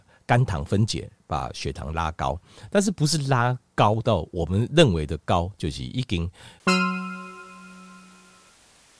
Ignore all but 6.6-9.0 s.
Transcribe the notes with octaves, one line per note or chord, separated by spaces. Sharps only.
F#3 C6 E6 F6 D#7